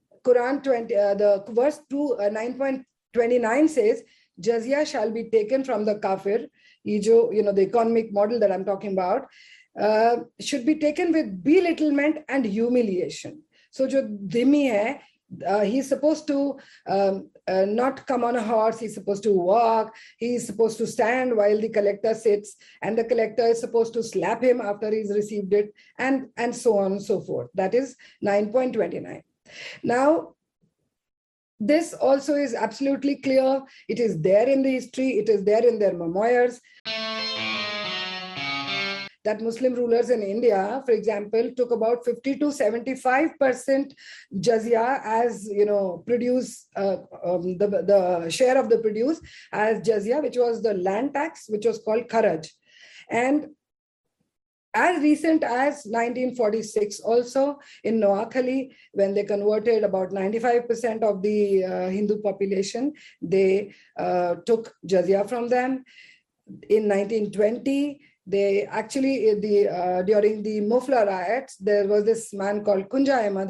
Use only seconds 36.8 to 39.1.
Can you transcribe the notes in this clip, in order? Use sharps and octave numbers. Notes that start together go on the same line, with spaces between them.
A3
C5
A2
G#3
F#3
C#3
G3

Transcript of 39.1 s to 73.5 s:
that Muslim rulers in India, for example, took about 50 to 75% jazia as, you know, produce, uh, um, the, the share of the produce as jazia, which was the land tax, which was called kharaj. And as recent as 1946 also in Noakhali when they converted about 95% of the uh, Hindu population they uh, took jizya from them in 1920 they actually the uh, during the Moplah riots there was this man called Kunja Ahmad